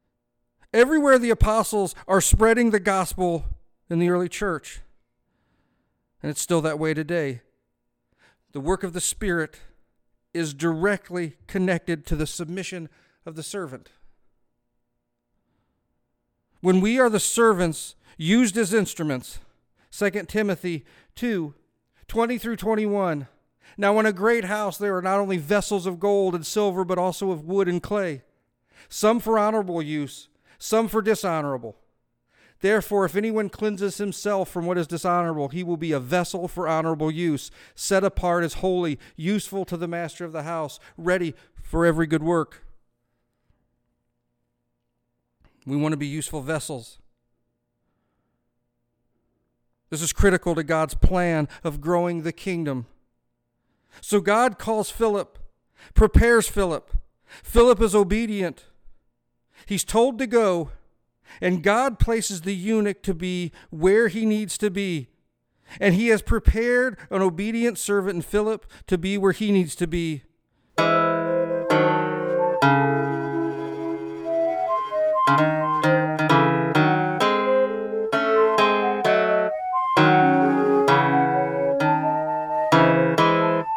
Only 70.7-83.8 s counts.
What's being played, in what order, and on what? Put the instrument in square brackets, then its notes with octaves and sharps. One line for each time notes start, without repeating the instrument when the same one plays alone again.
[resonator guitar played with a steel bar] E3 G#3 [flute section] C5
[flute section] C5
C5
C5
[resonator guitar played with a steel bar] D#3 F#3 [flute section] A5
[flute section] C5
C5
A5
[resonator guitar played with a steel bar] C#3 [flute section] A4
[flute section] E4
E4
E4
E4
E4
E4
E5
F#5
C6
D#5
C6
[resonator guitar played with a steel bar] C#3
[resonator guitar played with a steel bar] D#3 [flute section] D#5
[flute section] C6
[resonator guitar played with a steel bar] D#3 [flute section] C5
[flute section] D#5
[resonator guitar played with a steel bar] D#3
[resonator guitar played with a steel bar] C#3 E3 [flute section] A4
[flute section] A4
[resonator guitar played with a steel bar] D#3 F#3 [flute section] F#5
[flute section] F#5
[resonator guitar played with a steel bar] G#3 C4 [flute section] A4
[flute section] C5
A4
A4
[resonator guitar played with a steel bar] A3 C#4 [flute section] A4
[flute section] C6
[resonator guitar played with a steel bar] G#3 C4 [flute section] D#5
[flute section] F#5
[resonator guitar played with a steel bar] F#3 A3 [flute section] D#5
[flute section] D#5
F#5
C6
[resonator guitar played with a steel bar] D#3 F#3 [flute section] F#5
[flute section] C#4
G#4
C#4
[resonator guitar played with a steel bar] C#3 E3 [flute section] F#5
[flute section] F#5
C#5
C#4
[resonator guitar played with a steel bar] D#3 [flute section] A5
[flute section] D#5
A5
D#5
[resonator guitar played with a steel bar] C#3 E3 [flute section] C5
[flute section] C5
[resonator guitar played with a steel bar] E3 G#3 [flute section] C5
[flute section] A5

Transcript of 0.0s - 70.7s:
Everywhere the apostles are spreading the gospel in the early church. And it's still that way today. The work of the Spirit is directly connected to the submission of the servant. When we are the servants used as instruments, 2 Timothy 2 20 through 21. Now, in a great house, there are not only vessels of gold and silver, but also of wood and clay, some for honorable use, some for dishonorable. Therefore, if anyone cleanses himself from what is dishonorable, he will be a vessel for honorable use, set apart as holy, useful to the master of the house, ready for every good work. We want to be useful vessels. This is critical to God's plan of growing the kingdom. So God calls Philip, prepares Philip. Philip is obedient. He's told to go, and God places the eunuch to be where he needs to be. And he has prepared an obedient servant in Philip to be where he needs to be